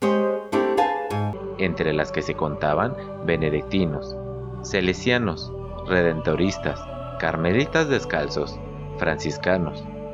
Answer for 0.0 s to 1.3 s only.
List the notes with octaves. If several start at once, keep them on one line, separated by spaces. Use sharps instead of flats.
G#3 G4 C5 C#5 D#5
A3 C4 D4 E4 G4
G#4 B4 F5 G#5 A5
G#2 G#5